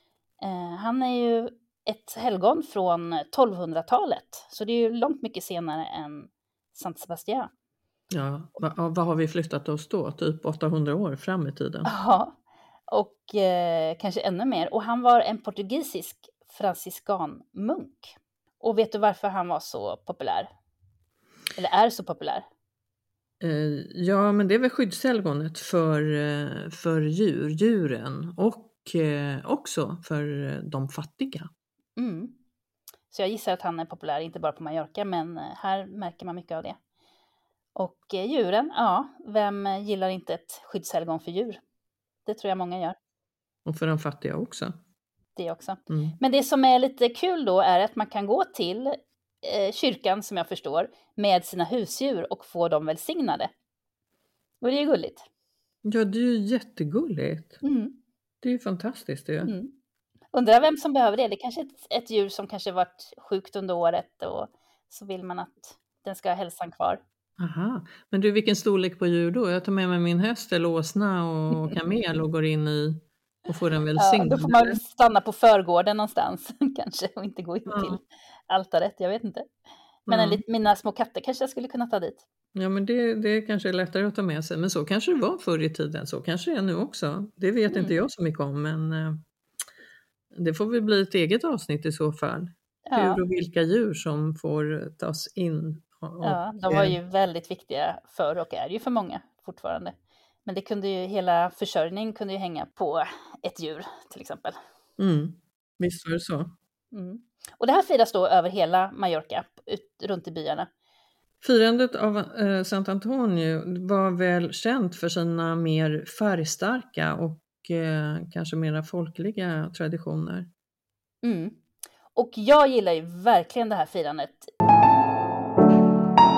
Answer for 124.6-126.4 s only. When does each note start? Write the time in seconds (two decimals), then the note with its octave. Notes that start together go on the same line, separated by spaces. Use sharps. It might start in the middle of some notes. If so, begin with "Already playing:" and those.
Already playing: A2 F3 G#3 A5
124.69 G#5
124.83 A5
125.57 D3 F#3 A3
126.18 A#5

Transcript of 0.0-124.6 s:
Eh, han är ju ett helgon från 1200-talet, så det är ju långt mycket senare än Sant Sebastian. Ja, vad, vad har vi flyttat oss då? Typ 800 år fram i tiden? Ja, och eh, kanske ännu mer. Och han var en portugisisk franciskanmunk. Och vet du varför han var så populär? Eller är så populär? Eh, ja, men det är väl skyddshelgonet för, eh, för djur, djuren och eh, också för de fattiga. Mm. Så jag gissar att han är populär, inte bara på Mallorca, men här märker man mycket av det. Och djuren, ja, vem gillar inte ett skyddshelgon för djur? Det tror jag många gör, Och för de fattiga också. Det också. Mm. Men det som är lite kul då är att man kan gå till eh, kyrkan, som jag förstår, med sina husdjur och få dem välsignade. Och det är ju gulligt. Ja, det är ju jättegulligt. Mm. Det är ju fantastiskt det. Mm. Undrar vem som behöver det. Det är kanske är ett, ett djur som kanske varit sjukt under året och så vill man att den ska ha hälsan kvar. Aha. Men du, vilken storlek på djur då? Jag tar med mig min häst eller åsna och kamel och går in i och får den Ja, välsignad. då får man stanna på förgården någonstans kanske och inte gå in Ja. till altaret, jag vet inte. Men Ja. en lit- mina små katter kanske jag skulle kunna ta dit. Ja, men det, det kanske är lättare att ta med sig. Men så kanske det var förr i tiden. Så kanske det är nu också. Det vet Mm. inte jag så mycket om, men eh, det får väl bli ett eget avsnitt i så fall. Ja, Hur och vilka djur som får tas in. Och, ja, de var ju väldigt viktiga förr och är ju för många fortfarande. Men det kunde ju, hela försörjning kunde ju hänga på ett djur till exempel. Mm, visst var det så. Mm. Och det här firas då över hela Mallorca, ut, runt i byarna. Firandet av eh, Sant Antonio var väl känt för sina mer färgstarka och eh, kanske mera folkliga traditioner. Mm. Och jag gillar ju verkligen det här firandet.